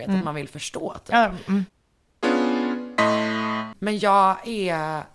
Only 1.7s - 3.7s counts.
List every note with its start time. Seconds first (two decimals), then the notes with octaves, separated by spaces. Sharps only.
2.23 B3 C#4 D4 F4 G#4
2.98 A2 A3 D#5 C6 B6